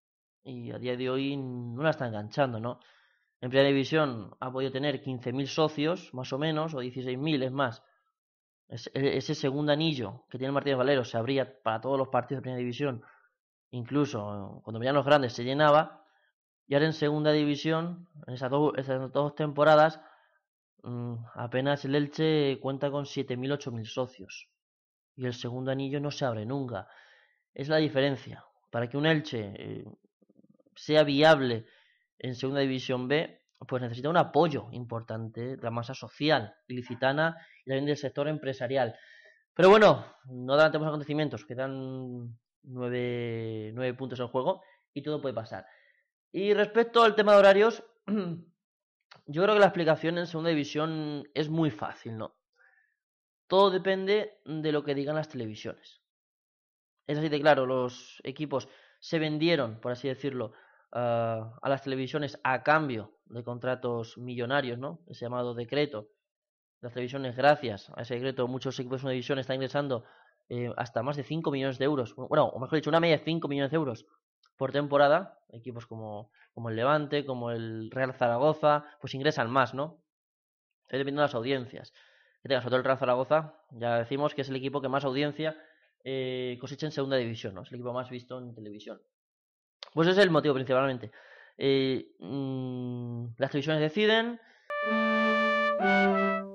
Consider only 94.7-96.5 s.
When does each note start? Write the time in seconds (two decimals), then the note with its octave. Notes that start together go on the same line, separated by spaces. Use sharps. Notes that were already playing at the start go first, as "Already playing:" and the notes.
Already playing: D5
94.85 A3
95.80 G3 F#5
96.11 E5